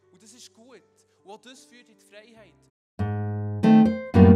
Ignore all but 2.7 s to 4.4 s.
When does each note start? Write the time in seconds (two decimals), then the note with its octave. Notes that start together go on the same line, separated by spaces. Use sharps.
2.99 G#2
3.63 D#3 A3 C4
3.85 C5
4.14 F#2 A2 G3 A#3 B3 F4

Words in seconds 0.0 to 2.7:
Und das ist gut. Und auch das führt in die Freiheit.